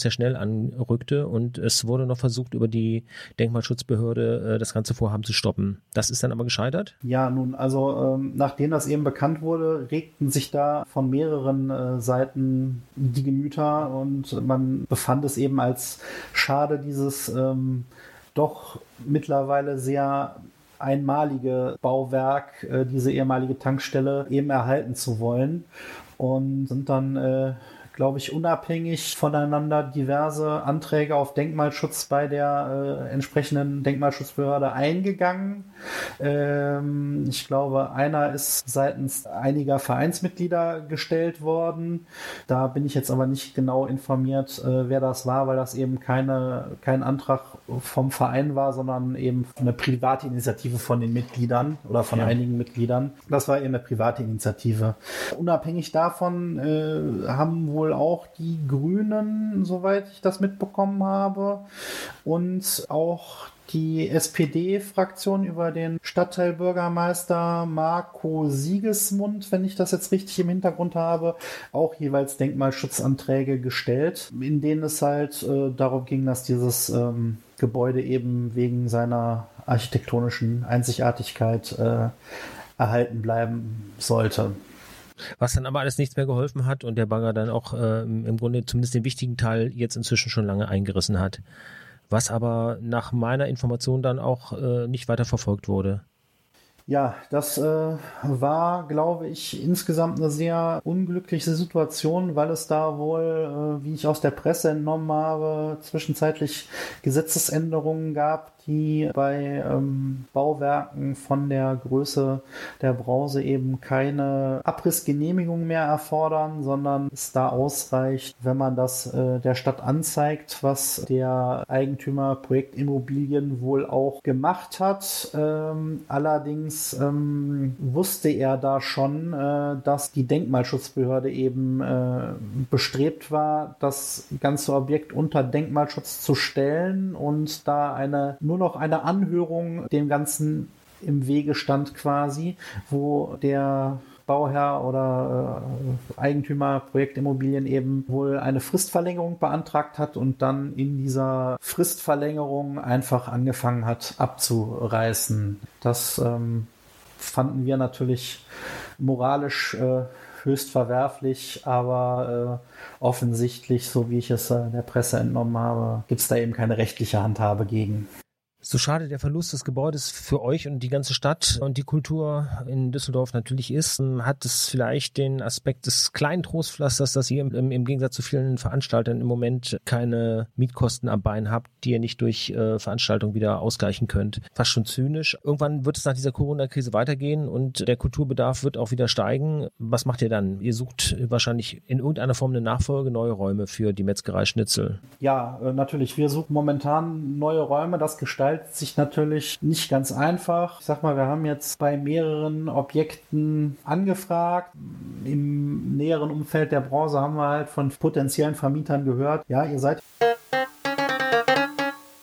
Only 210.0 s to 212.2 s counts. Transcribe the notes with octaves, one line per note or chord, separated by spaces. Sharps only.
A#3
C4
C#4
C#4
C4
C4
A#3
C4
C#4
C#4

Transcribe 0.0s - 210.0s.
sehr schnell anrückte und es wurde noch versucht, über die Denkmalschutzbehörde äh, das ganze Vorhaben zu stoppen. Das ist dann aber gescheitert? Ja, nun, also ähm, nachdem das eben bekannt wurde, regten sich da von mehreren äh, Seiten die Gemüter und man befand es eben als schade, dieses ähm, doch mittlerweile sehr einmalige Bauwerk, äh, diese ehemalige Tankstelle eben erhalten zu wollen. Und sind dann äh, glaube ich, unabhängig voneinander diverse Anträge auf Denkmalschutz bei der äh, entsprechenden Denkmalschutzbehörde eingegangen. Ähm, ich glaube, einer ist seitens einiger Vereinsmitglieder gestellt worden. Da bin ich jetzt aber nicht genau informiert, äh, wer das war, weil das eben keine, kein Antrag vom Verein war, sondern eben eine private Initiative von den Mitgliedern oder von ja. einigen Mitgliedern. Das war eben eine private Initiative. Unabhängig davon äh, haben wohl wohl auch die Grünen, soweit ich das mitbekommen habe, und auch die SPD-Fraktion über den Stadtteilbürgermeister Marco Siegesmund, wenn ich das jetzt richtig im Hintergrund habe, auch jeweils Denkmalschutzanträge gestellt, in denen es halt äh, darum ging, dass dieses ähm, Gebäude eben wegen seiner architektonischen Einzigartigkeit äh, erhalten bleiben sollte. Was dann aber alles nichts mehr geholfen hat und der Bagger dann auch äh, im Grunde zumindest den wichtigen Teil jetzt inzwischen schon lange eingerissen hat. Was aber nach meiner Information dann auch äh, nicht weiter verfolgt wurde. Ja, das äh, war, glaube ich, insgesamt eine sehr unglückliche Situation, weil es da wohl, äh, wie ich aus der Presse entnommen habe, zwischenzeitlich Gesetzesänderungen gab, die bei ähm, Bauwerken von der Größe der Brause eben keine Abrissgenehmigung mehr erfordern, sondern es da ausreicht, wenn man das äh, der Stadt anzeigt, was der Eigentümer Projektimmobilien wohl auch gemacht hat. Ähm, allerdings ähm, wusste er da schon, äh, dass die Denkmalschutzbehörde eben äh, bestrebt war, das ganze Objekt unter Denkmalschutz zu stellen und da eine nur noch eine Anhörung dem Ganzen im Wege stand quasi, wo der Bauherr oder äh, Eigentümer Projektimmobilien eben wohl eine Fristverlängerung beantragt hat und dann in dieser Fristverlängerung einfach angefangen hat abzureißen. Das ähm, fanden wir natürlich moralisch äh, höchst verwerflich, aber äh, offensichtlich, so wie ich es äh, der Presse entnommen habe, gibt es da eben keine rechtliche Handhabe gegen. So schade der Verlust des Gebäudes für euch und die ganze Stadt und die Kultur in Düsseldorf natürlich ist, hat es vielleicht den Aspekt des kleinen Trostpflasters, dass ihr im, im, Gegensatz zu vielen Veranstaltern im Moment keine Mietkosten am Bein habt, die ihr nicht durch äh, Veranstaltungen wieder ausgleichen könnt. Fast schon zynisch. Irgendwann wird es nach dieser Corona-Krise weitergehen und der Kulturbedarf wird auch wieder steigen. Was macht ihr dann? Ihr sucht wahrscheinlich in irgendeiner Form eine Nachfolge, neue Räume für die Metzgerei Schnitzel. Ja, äh, natürlich. Wir suchen momentan neue Räume. Das gestaltet gestaltet sich natürlich nicht ganz einfach. Ich sag mal, wir haben jetzt bei mehreren Objekten angefragt. Im näheren Umfeld der Branche haben wir halt von potenziellen Vermietern gehört, ja, ihr seid